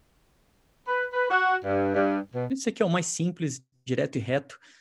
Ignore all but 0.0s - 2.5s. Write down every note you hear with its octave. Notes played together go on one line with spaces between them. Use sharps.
B4
B4
F#4
G2
G2
B2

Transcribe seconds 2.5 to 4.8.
Isso aqui é o mais simples, direto e reto,